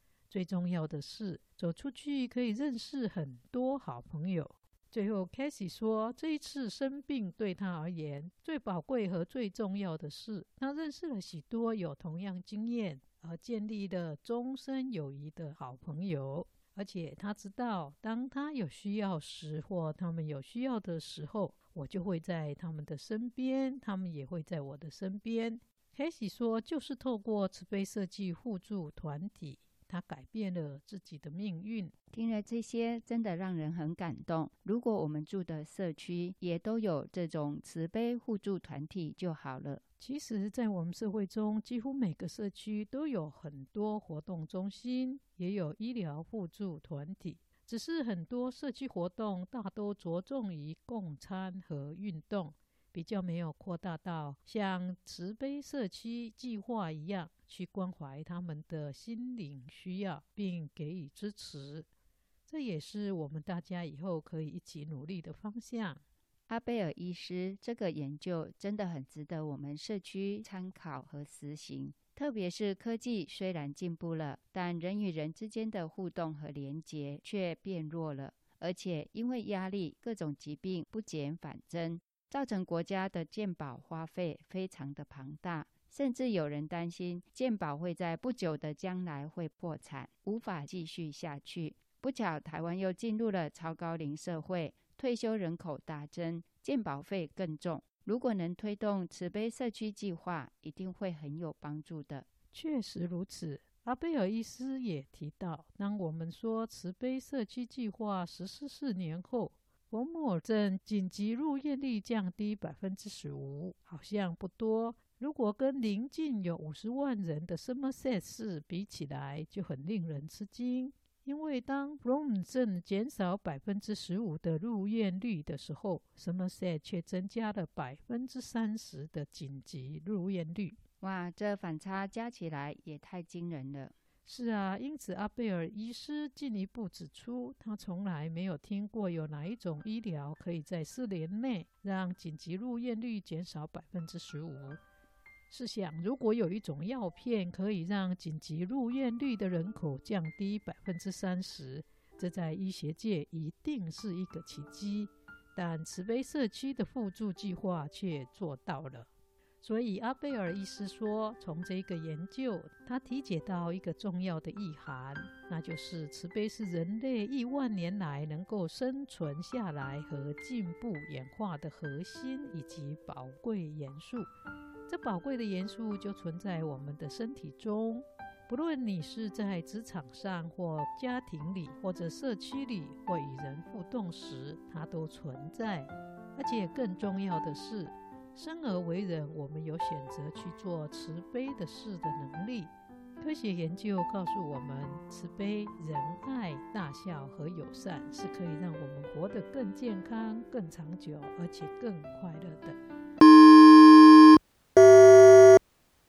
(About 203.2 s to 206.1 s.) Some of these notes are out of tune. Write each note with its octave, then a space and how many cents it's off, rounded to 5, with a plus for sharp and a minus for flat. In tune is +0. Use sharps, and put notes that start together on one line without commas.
D#4 +0 C6 +15
G4 -40 E5 +0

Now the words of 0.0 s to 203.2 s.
最重要的是，走出去可以认识很多好朋友。” 最后，Casey 说：“这一次生病对他而言，最宝贵和最重要的是，他认识了许多有同样经验。”而建立的终身友谊的好朋友，而且他知道，当他有需要时，或他们有需要的时候，我就会在他们的身边，他们也会在我的身边。Casey 说，就是透过慈悲设计互助团体。他改变了自己的命运。听了这些，真的让人很感动。如果我们住的社区也都有这种慈悲互助团体就好了。其实，在我们社会中，几乎每个社区都有很多活动中心，也有医疗互助团体。只是很多社区活动大都着重于共餐和运动。比较没有扩大到像慈悲社区计划一样，去关怀他们的心灵需要，并给予支持。这也是我们大家以后可以一起努力的方向。阿贝尔医师这个研究真的很值得我们社区参考和实行。特别是科技虽然进步了，但人与人之间的互动和连结却变弱了，而且因为压力，各种疾病不减反增。造成国家的健保花费非常的庞大，甚至有人担心健保会在不久的将来会破产，无法继续下去。不巧，台湾又进入了超高龄社会，退休人口大增，健保费更重。如果能推动慈悲社区计划，一定会很有帮助的。确实如此。阿贝尔医师也提到，当我们说慈悲社区计划实施四年后，佛莫尔镇紧急入院率降低百分之十五，好像不多。如果跟邻近有五十万人的 Somerset 市比起来，就很令人吃惊。因为当 Brom 镇减少百分之十五的入院率的时候，Somerset 却增加了百分之三十的紧急入院率。哇，这反差加起来也太惊人了。是啊，因此阿贝尔医师进一步指出，他从来没有听过有哪一种医疗可以在四年内让紧急入院率减少百分之十五。试想，如果有一种药片可以让紧急入院率的人口降低百分之三十，这在医学界一定是一个奇迹。但慈悲社区的互助计划却做到了。所以，阿贝尔医师说，从这个研究，他体解到一个重要的意涵，那就是慈悲是人类亿万年来能够生存下来和进步演化的核心以及宝贵元素。这宝贵的元素就存在我们的身体中，不论你是在职场上，或家庭里，或者社区里，或与人互动时，它都存在。而且更重要的是，生而为人，我们有选择去做慈悲的事的能力。科学研究告诉我们，慈悲、仁爱、大笑和友善是可以让我们活得更健康、更长久，而且更快乐的。